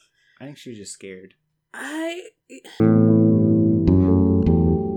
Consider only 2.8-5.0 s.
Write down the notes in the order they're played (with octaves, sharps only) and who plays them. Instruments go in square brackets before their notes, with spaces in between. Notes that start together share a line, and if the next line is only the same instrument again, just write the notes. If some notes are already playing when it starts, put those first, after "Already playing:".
Already playing: [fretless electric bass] A2 [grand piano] E3 C4
[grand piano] B3
E4
G2
E4
G2
[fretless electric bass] F#2 [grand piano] F#3
[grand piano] A3
G4
[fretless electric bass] E2 [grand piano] G4
[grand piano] G4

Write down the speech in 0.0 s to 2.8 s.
I think she was just scared. I,